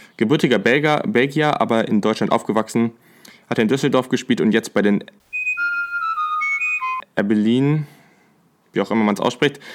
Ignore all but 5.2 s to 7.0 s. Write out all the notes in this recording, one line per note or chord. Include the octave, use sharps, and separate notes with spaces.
D#7
D#7
F6
E6
D#6
C#7
D#7
C6